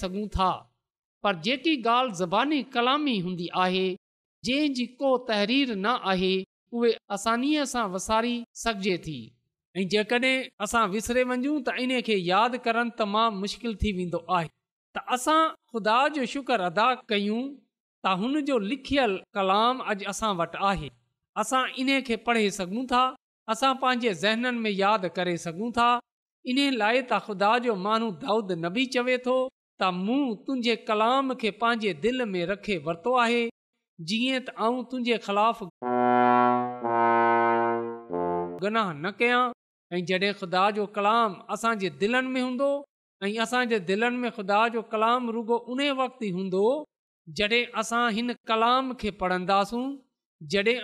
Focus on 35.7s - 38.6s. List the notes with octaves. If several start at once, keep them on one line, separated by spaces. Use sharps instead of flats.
B2
A#2
F2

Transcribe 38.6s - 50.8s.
गनाह न कयां ऐं जॾहिं ख़ुदा जो कलाम असांजे दिलनि में हूंदो ऐं असांजे दिलनि में ख़ुदा जो कलाम रुगो उन वक़्त ई हूंदो जॾहिं असां हिन कलाम खे पढ़ंदासूं जॾहिं